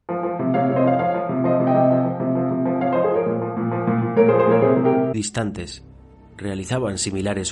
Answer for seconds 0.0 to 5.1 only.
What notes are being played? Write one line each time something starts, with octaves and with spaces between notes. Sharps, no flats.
F3
F3
C3
C3 C#5 F5
C3 C#5
C5 D#5
F3 C#5 F5
F3 C#5 F5
F3
C3
F3 C5 D#5
C3
D#5 G5
C3
F3
F3
C3
F3
C3
F3
F3 C#5 F5
C5 D#5
F3
G#4 C5
F3 A#4 C#5
A#2
F3
A#2
F3
A#2
A#2
A#2 A#4 C#5
G#4 C5
F3
G#4 C5
A#2 A#4 C#5
C3 G#4 C5
C3
G4 A#4
C3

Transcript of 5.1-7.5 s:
distantes realizaban similares